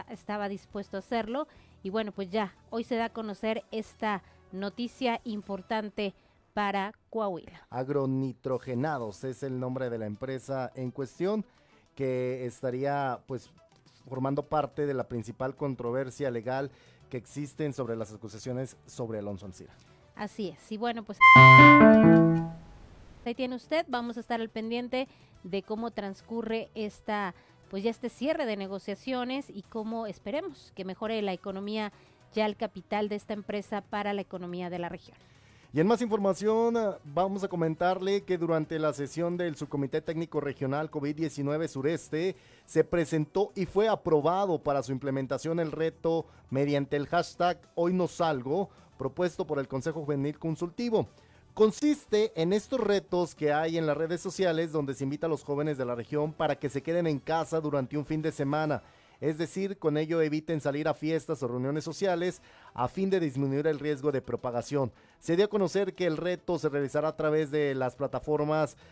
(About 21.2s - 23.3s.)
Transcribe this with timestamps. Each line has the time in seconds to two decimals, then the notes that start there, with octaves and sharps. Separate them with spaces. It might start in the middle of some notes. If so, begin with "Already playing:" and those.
Already playing: C6
21.36 C3
21.58 D4
21.80 A3
22.03 E3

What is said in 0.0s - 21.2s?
estaba dispuesto a hacerlo y bueno, pues ya, hoy se da a conocer esta noticia importante para Coahuila. Agronitrogenados es el nombre de la empresa en cuestión que estaría pues formando parte de la principal controversia legal que existen sobre las acusaciones sobre Alonso Ancira. Así es. Y bueno, pues